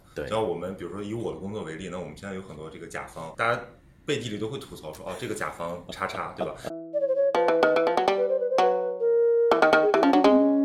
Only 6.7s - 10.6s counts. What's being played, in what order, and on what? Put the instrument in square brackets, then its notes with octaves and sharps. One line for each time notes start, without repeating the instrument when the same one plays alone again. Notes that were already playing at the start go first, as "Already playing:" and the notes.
Already playing: [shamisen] E3
[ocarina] D5
C#5
C5
C#5
[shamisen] F3 [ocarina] B4
[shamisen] E3
D#3
E3
F3
F#3
G3
[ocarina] B4
C5
B4
C5
[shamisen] F#3 [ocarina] B4
[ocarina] A#4
[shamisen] E3
D#3
D#3
[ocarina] G#4
[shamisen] E3 [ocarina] G4
[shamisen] F3 [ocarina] C#4
[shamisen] F#3 [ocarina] D4
[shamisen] G#3 [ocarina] C#4
[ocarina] C4
C#4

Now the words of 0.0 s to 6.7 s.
对，像我们比如说以我的工作为例，那我们现在有很多这个甲方，大家。背地里都会吐槽说，哦，这个甲方叉叉，对吧？